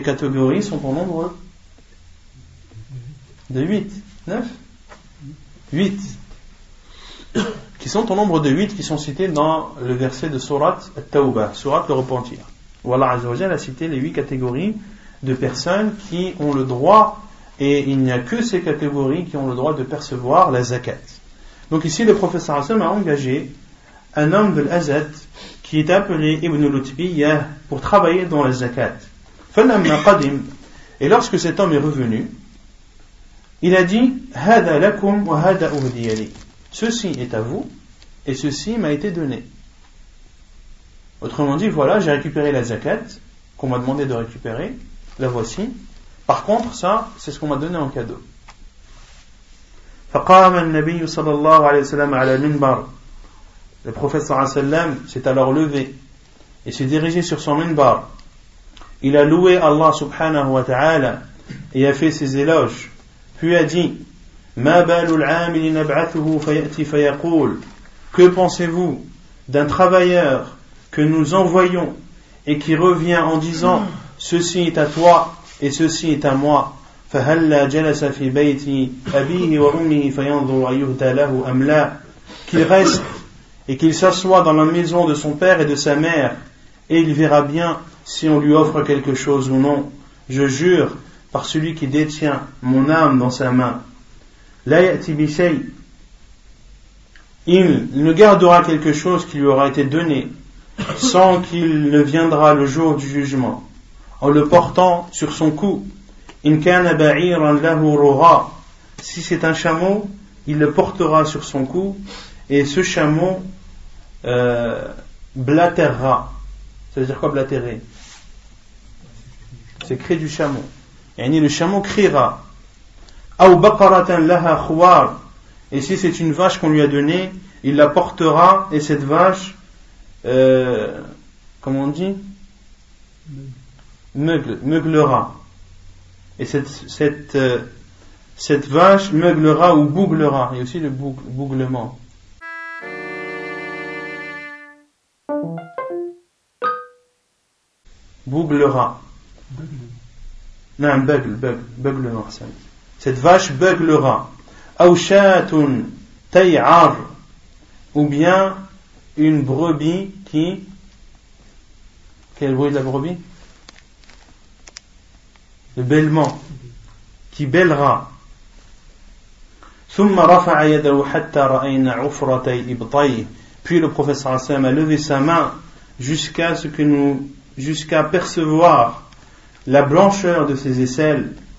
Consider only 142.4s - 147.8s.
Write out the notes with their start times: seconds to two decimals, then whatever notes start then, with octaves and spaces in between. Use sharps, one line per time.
142.41 E4
142.81 D#2 F#3 A#3 D4
145.29 D4
145.43 E3
145.58 F5
145.78 C5
145.90 F4
146.62 B4 D#6 G6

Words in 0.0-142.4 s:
catégories sont en nombre de 8, 9 8 qui sont au nombre de 8 qui sont cités dans le verset de Surat At-Tawbah, Surat le repentir. Où Allah a cité les 8 catégories de personnes qui ont le droit, et il n'y a que ces catégories qui ont le droit de percevoir la zakat. Donc ici, le professeur Hassan a engagé un homme de l'Azad qui est appelé Ibn Lutbiyah pour travailler dans la zakat. Et lorsque cet homme est revenu, il a dit Ceci est à vous et ceci m'a été donné. Autrement dit, voilà, j'ai récupéré la zakat qu'on m'a demandé de récupérer, la voici. Par contre, ça, c'est ce qu'on m'a donné en cadeau. Le prophète s'est alors levé et s'est dirigé sur son minbar. Il a loué Allah subhanahu wa ta'ala et a fait ses éloges. Puis a dit Que pensez-vous d'un travailleur que nous envoyons et qui revient en disant Ceci est à toi et ceci est à moi. Qu'il reste et qu'il s'assoit dans la maison de son père et de sa mère et il verra bien si on lui offre quelque chose ou non. Je jure par celui qui détient mon âme dans sa main. Il ne gardera quelque chose qui lui aura été donné sans qu'il ne viendra le jour du jugement en le portant sur son cou. Si c'est un chameau, il le portera sur son cou et ce chameau euh, blatérera. Ça veut dire quoi blatérer? C'est cri du chameau le chameau criera. Et si c'est une vache qu'on lui a donnée, il la portera et cette vache, euh, comment on dit? Meugle, meuglera. Et cette, cette, euh, cette vache meuglera ou bouglera. Il y a aussi le bouglement.